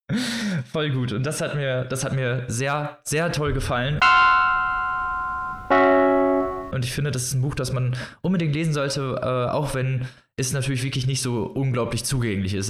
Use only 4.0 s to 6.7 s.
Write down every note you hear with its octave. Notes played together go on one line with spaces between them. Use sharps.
F#5 C6 E6 F6
C#4 F#4 E5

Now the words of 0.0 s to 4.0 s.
Voll gut. Und das hat mir, das hat mir sehr, sehr toll gefallen.